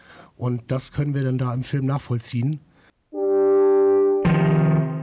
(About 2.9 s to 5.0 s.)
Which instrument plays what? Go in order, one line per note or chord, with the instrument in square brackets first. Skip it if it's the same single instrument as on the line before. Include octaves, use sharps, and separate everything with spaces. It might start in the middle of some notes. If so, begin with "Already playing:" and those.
[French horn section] D4 G4
[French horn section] C3 [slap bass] D#3 F3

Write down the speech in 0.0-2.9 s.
Und das können wir dann da im Film nachvollziehen.